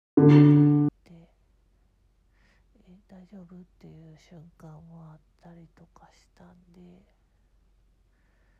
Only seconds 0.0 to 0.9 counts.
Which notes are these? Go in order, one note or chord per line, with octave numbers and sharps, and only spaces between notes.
D3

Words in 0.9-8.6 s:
てえ大丈夫？っていう瞬間もあったりとかしたんで